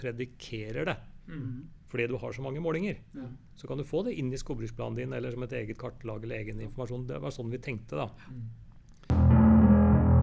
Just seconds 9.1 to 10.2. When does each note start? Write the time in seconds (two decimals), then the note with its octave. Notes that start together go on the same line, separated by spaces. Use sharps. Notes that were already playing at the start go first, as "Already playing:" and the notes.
Already playing: E2 B2
9.30 A3
9.62 G#3
9.92 E2 B2